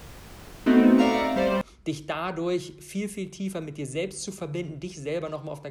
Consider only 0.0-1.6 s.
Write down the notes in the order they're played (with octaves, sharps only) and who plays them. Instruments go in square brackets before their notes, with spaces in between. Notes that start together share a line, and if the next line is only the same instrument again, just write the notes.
[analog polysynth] A3 B3 C4 D#4 F#4
D5 E5 F5 A#5 C#6
G3 C5 D5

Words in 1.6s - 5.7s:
dich dadurch viel, viel tiefer mit dir selbst zu verbinden, dich selber nochmal auf einer